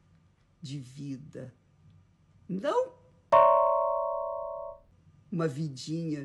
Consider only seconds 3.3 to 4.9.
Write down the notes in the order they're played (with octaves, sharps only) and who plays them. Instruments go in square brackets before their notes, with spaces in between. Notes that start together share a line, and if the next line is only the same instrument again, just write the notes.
[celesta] C#5 D5 E5 A#5 C6 C#6